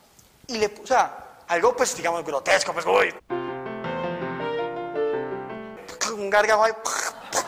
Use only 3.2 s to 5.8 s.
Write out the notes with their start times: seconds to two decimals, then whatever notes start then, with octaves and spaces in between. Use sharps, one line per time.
3.29 C3 F4
3.48 C3
3.66 A3
3.84 E2 C5
4.03 F3
4.21 C3
4.40 D4 A#4
4.58 F4
4.76 F4
4.95 D4 A4
5.13 C3
5.31 G3
5.49 A3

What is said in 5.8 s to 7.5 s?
un gargajo